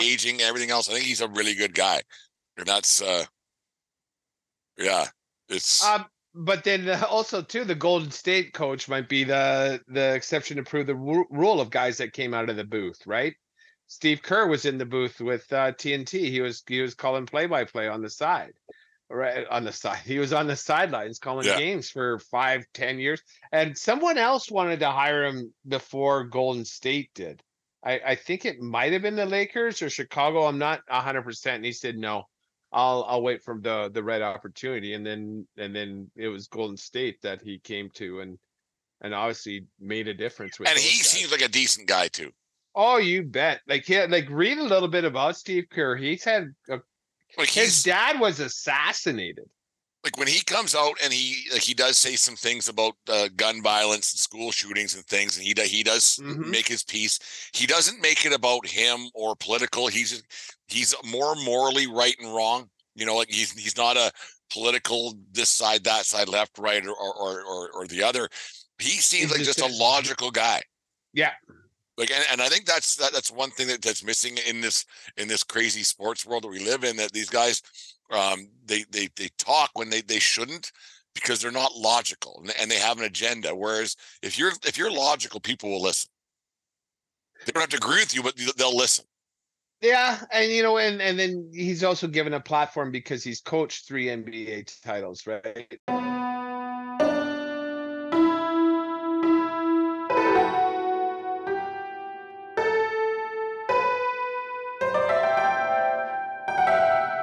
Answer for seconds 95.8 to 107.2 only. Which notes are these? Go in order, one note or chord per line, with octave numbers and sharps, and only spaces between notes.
B3
D4
E4
E4
B4
A4
G4
F#4
G4
A4
B4
C5
D5
E5
G5
G5
G5
F#5
E5
F#5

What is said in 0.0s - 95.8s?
engaging, everything else. I think he's a really good guy, and that's uh, yeah, it's. Um, but then also too, the Golden State coach might be the the exception to prove the ru- rule of guys that came out of the booth, right? Steve Kerr was in the booth with uh, TNT. He was he was calling play by play on the side, right on the side. He was on the sidelines calling Yeah. games for five, ten years. And someone else wanted to hire him before Golden State did. I, I think it might have been the Lakers or Chicago. I'm not hundred percent. And he said no. I'll I'll wait for the the right opportunity. And then and then it was Golden State that he came to and and obviously made a difference with and he guys. seems like a decent guy too. Oh, you bet. Like yeah, like read a little bit about Steve Kerr. He's had a, Like his dad was assassinated. Like when he comes out and he like he does say some things about uh, gun violence and school shootings and things, and he does he does Mhm. make his piece. He doesn't make it about him or political. He's he's more morally right and wrong. You know, like he's he's not a political this side that side left right or or or, or the other. He seems like just a- logical guy. Yeah. Like and, and I think that's that, that's one thing that, that's missing in this in this crazy sports world that we live in. That these guys um they they they talk when they they shouldn't because they're not logical and, and they have an agenda. Whereas if you're if you're logical, people will listen. They don't have to agree with you, but they'll listen. Yeah, and you know, and and then he's also given a platform because he's coached three NBA titles, right?